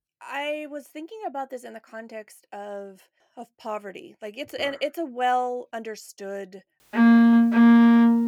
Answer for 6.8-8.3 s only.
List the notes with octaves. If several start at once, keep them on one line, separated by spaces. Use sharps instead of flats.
A#3
A#3